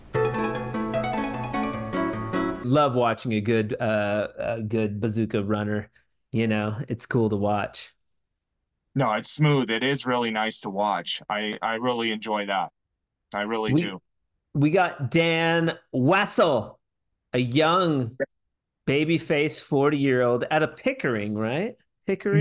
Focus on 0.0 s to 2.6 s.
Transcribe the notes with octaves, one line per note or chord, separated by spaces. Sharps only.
B2 A4
G#5
A3 E4 A5
G#5
B2 G#5
A3 E4
B2 E5
F#5
A3 C#4 A5
G#5
B2 A5
G#5
A3 C#4 F#5
D5
A2
F#3 C#4 E4
A2
F#3 C#4 E4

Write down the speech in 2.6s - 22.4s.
Love watching a good uh a good bazooka runner. You know, it's cool to watch. No, it's smooth. It is really nice to watch. I I really enjoy that. I really we, do. We got Dan Wessel, a young baby face 40 year old at a Pickering, right? Pickering?